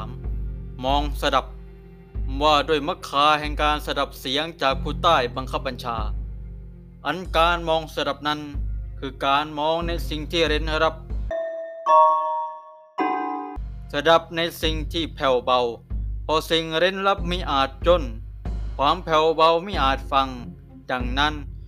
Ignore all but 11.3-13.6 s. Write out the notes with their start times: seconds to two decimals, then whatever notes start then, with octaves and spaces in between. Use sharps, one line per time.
11.31 E5
11.86 D#5 A#5 C#6
12.98 D4 G4 A4 F#5 B5 C6